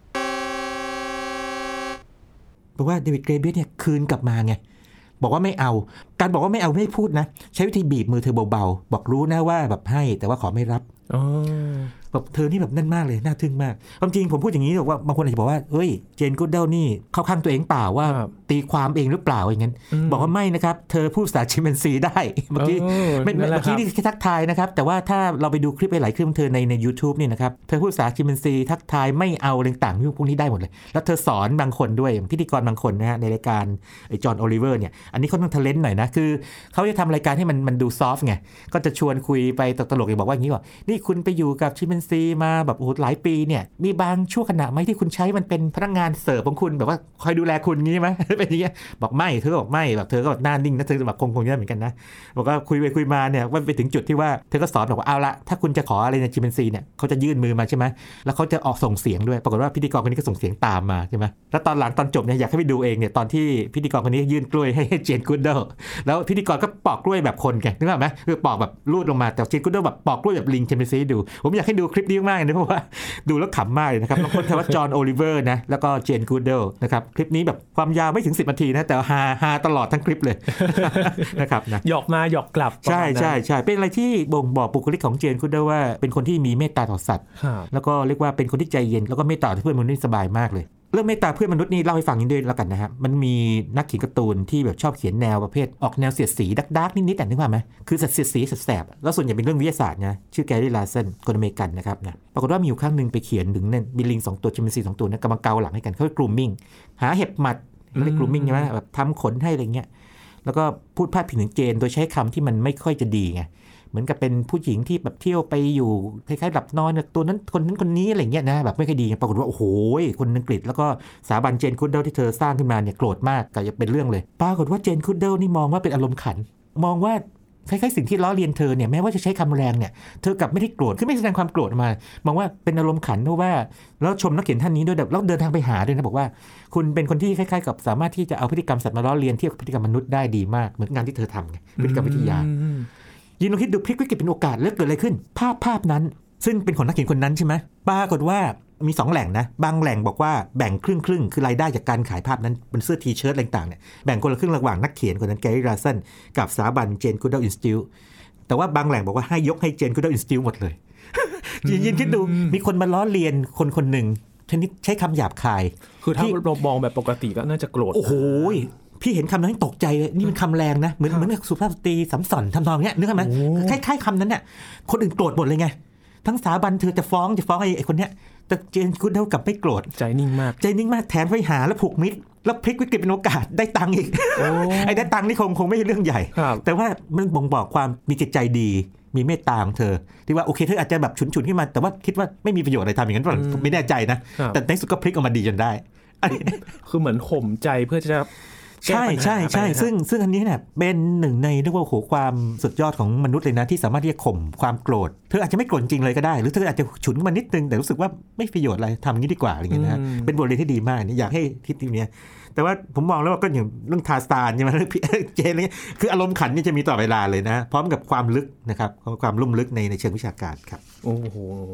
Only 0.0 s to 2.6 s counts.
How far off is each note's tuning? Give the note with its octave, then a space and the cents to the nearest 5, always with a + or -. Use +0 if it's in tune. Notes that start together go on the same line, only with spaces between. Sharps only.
C4 +25 G4 -25 C#5 +0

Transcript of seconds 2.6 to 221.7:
บอกว่าเดวิดเกรเบียสเนี่ยคืนกลับมาไงบอกว่าไม่เอาการบอกว่าไม่เอาไม่พูดนะ ใช้วิธีบีบมือเธอเบาๆ บอกรู้นะว่าแบบให้แต่ว่าขอไม่รับอ๋อแบบเธอนี่แบบนั่นมากเลย น่าทึ่งมาก ความจริงผมพูดอย่างนี้บอกว่าบางคนอาจจะบอกว่าเฮ้ยเจนกูดอลล์นี่เข้าข้างตัวเองเปล่าว่าครับตีความเองหรือเปล่าอย่างนั้นอืมบอกว่าไม่นะครับ เธอพูดภาษาชิมแปนซีได้ เมื่อกี้เออไม่นั่นแหละเมื่อกี้ครับนี่แค่ทักทายนะครับ แต่ว่าถ้าเราไปดูคลิปหลายๆคลิปของเธอในใน u t u b e เนี่ยนะครับ เธอพูดภาษาชิมแปนซีทักทายไม่เอาอะไรต่างๆพวกนี้ได้หมดเลย แล้วเธอสอนบางคนด้วยอย่างพิธีกรบางคนนะฮะในรายการ ไอ้จอห์นโอลิเวอร์เนี่ยอันนี้เขาต้องทะเล้นหน่อยนะคือ เขาจะทำรายการให้มันมันดู soft ไง ก็จะชวนคุยไปตลกๆอย่างบอกว่าอย่างนี้ว่านี่คุณไปอยู่กับชิมเปนซีมาแบบโอ้โหหลายปีเนี่ย มีบางช่วงขณะไหมที่คุณใช้มันเป็นพนักงานเสิร์ฟของคุณแบบว่าคอยดูแลคุณงี้ไหมเป็นอย่างเงี้ยบอกไม่เธอบอกไม่แบบเธอก็แบบหน้านิ่งนะเธอแบบคงคงจะเหมือนกันนะบอกว่าคุยไปคุยมาเนี่ยว่าไปถึงจุดที่ว่าเธอก็สอนบอกว่าเอาละถ้าคุณจะขออะไรในจิมเปนซีเนี่ยเขาจะยื่นมือมาใช่ไหมแล้วเขาจะออกส่งเสียงด้วยปรากฏว่าพิธีกรคนนี้ก็ส่งเสียงตามมาใช่ไหมแล้วตอนหลังตอนจบเนี่ยอยากให้ไปดูเองเนี่ยตอนที่พิธีกรคนนี้ยื่นกล้วยให้เจนกูดเดิลแล้วพิธีกรก็ปอกกล้วยแบบคนแกนึกออกไหมคือปอกแบบรูดลงมาแต่เจนกูดอลล์แบบปอกกล้วยแบบลิงชิมแปนซีดู ผมอยากให้ดูคลิปนี้มากเลยนะเพราะว่า ดูแล้วขำมากเลยนะครับบางคนคำว่าจอห์นโอลิเวอร์นะแล้วก็เจนกูดอลล์นะครับคลิปนี้แบบความยาวไม่ถึง 10นาทีนะแต่ฮาฮาตลอดทั้งคลิปเลย นะครับนะหยอกมาหยอกกลับใช่ประมาณนั้นใช่ใช่เป็นอะไรที่บ่งบอกบุคลิกของเจน กูดอลล์ว่าเป็นคนที่มีเมตตาต่อสัตว์ครับแล้วก็เรียกว่าเป็นคนที่ใจเย็นแล้วก็เมตตาต่อเพื่อนมนุษย์สบายมากเลย เรื่องเมตตาเพื่อนมนุษย์นี่เล่าให้ฟังนิดด้วยแล้วกันนะฮะมันมีนักเขียนการ์ตูนที่แบบชอบเขียนแนวประเภทออกแนวเสียดสี dark ๆนิดๆแต่นึกออกไหมคือเสียดสีแสบแล้วส่วนใหญ่เป็นเรื่องวิทยาศาสตร์นะชื่อแกรี่ลาร์สันคนอเมริกันนะครับนะปรากฏว่ามีอยู่ครั้งหนึ่งไปเขียนถึงเนี่ยมีลิงสองตัวชิมแปนซีสองตัวนะกำลังเกาหลังให้กันเขาเรียก grooming หาเห็บหมัด เขาเรียก grooming ใช่ไหมแบบทำขนให้อะไรเงี้ย แล้วก็พูดพาดพิงถึงเจนโดยใช้คำที่มันไม่ค่อยจะดีไงเหมือนกับเป็นผู้หญิงที่แบบเที่ยวไปอยู่คล้ายๆหลับนอนตัวนั้นคนนั้นคนนี้อะไรเงี้ยนะแบบไม่ค่อยดีปรากฏว่าโอ้โหคนอังกฤษ แล้วก็สถาบันเจนคุดเดิลที่เธอสร้างขึ้นมาเนี่ยโกรธมากก็จะเป็นเรื่องเลย ปรากฏว่าเจนคุดเดิลนี่มองว่าเป็นอารมณ์ขันมองว่าคล้ายๆสิ่งที่ล้อเลียนเธอเนี่ยแม้ว่าจะใช้คำแรงเนี่ยเธอกลับไม่ได้โกรธคือไม่แสดงความโกรธออกมามองว่าเป็นอารมณ์ขันเพราะว่าแล้วชมนักเขียนท่านนี้ด้วยแบบแล้วเดินทางไปหาด้วยนะบอกว่าคุณเป็นคนที่คล้ายๆ กับสามารถที่จะเอาพฤติกรรมสัตว์มาล้อเลียนเทียบกับพฤติกรรมมนุษย์ได้ดีมากเหมือนงานที่เธอทำไงพฤติกรรมวิทยายินลองคิดดูพลิกวิกฤตเป็นโอกาสแล้วเกิดอะไรขึ้น ภาพภาพนั้นซึ่งเป็นของนักเขียนคนนั้นใช่ไหมปรากฏว่า มี 2 แหล่งนะ บางแหล่งบอกว่าแบ่งครึ่งครึ่งๆคือรายได้จากการขายภาพนั้นเป็นเสื้อ T-shirt อะไรต่างๆเนี่ยแบ่งคนละครึ่งระหว่างนักเขียนคนนั้นแกรี่ราสัน กับสถาบันเจนกูดเดิลอินสติล แต่ว่าบางแหล่งบอกว่าให้ยกให้ Jane Goodall Institute หมดเลย ยินยินคิดดูมีคนมาล้อเลียนคนคนหนึ่งชนิดใช้คำหยาบคายคือถ้าที่เรามองแบบปกติก็น่าจะโกรธ โอ้โหพี่เห็นคำนั้นตกใจเลยนี่มันคำแรงนะ เหมือนเหมือนกับสุภาพสตรีสำส่อนทำนองเนี้ยนึกออกไหมโอ้คล้ายๆคำนั้นเนี่ยคนอื่นโกรธหมดเลยไงทั้งสถาบันเธอจะฟ้องจะฟ้องไอ้ไอ้คนเนี้ยแต่เจนกูเดลกลับไม่โกรธใจนิ่งมาก ใจนิ่งมากแถมไปหาแล้วผูกมิตรแล้วพลิกวิกฤตเป็นโอกาสได้ตังค์อีกโอ้ไอ้ได้ตังค์นี่คงคงไม่ใช่เรื่องใหญ่ครับแต่ว่ามันบ่งบอกความมีจิตใจดีมีเมตตาของเธอที่ว่าโอเคเธออาจจะแบบฉุนๆขึ้นมา แต่ว่าคิดว่าไม่มีประโยชน์อะไรทำอย่างนั้นหรอกไม่แน่ใจนะครับแต่ในที่สุดก็พลิกออกมาดีจนได้อันนี้คือเหมือนข่มใจเพื่อจะแก้ใช่ปัญหาใช่ใช่ไปนะซึ่งซึ่งอันนี้เนี่ยเป็นหนึ่งในเรียกว่าโอ้โหความสุดยอดของมนุษย์เลยนะ ที่สามารถที่จะข่มความโกรธ เธออาจจะไม่โกรธจริงเลยก็ได้ หรือเธออาจจะฉุนขึ้นมานิดนึงแต่รู้สึกว่าไม่ประโยชน์อะไรทำอย่างนี้ดีกว่าอะไรอย่างเงี้ยนะฮะอืมเป็นบทเรียนที่ดีมากนี่อยากให้ทิศทีเนี้ยแต่ว่าผมมองแล้วว่าก็อย่างเรื่องทาสตานใช่ไหมเรื่องพี่เจนอะไรเงี้ยคืออารมณ์ขันนี่จะมีต่อดเวลาเลยนะ พร้อมกับความลึกนะครับความลุ่มลึกในในเชิงวิชาการครับ โอ้โห